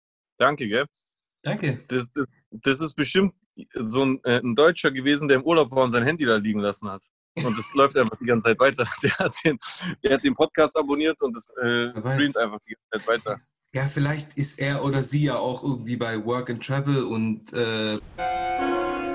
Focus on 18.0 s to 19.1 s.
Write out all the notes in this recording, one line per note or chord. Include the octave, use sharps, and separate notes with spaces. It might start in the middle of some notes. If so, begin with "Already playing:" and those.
F3 F#5
D#3 B3 C#4 F4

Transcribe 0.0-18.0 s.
Danke, gell? Danke. Das, das, das ist bestimmt so ein, äh, ein Deutscher gewesen, der im Urlaub war und sein Handy da liegen lassen hat. Und es läuft einfach die ganze Zeit weiter. Der hat den, der hat den Podcast abonniert und es äh, streamt einfach die ganze Zeit weiter. Ja, vielleicht ist er oder sie ja auch irgendwie bei Work and Travel und äh,